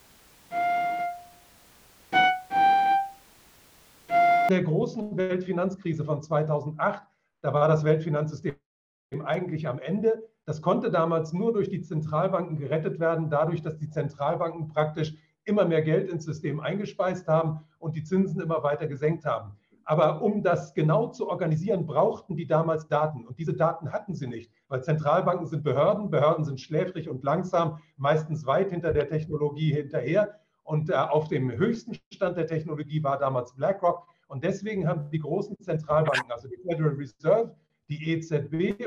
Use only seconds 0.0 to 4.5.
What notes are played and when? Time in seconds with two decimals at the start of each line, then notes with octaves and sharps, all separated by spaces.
0.54 F5
2.13 F#5
2.53 G5
4.11 F5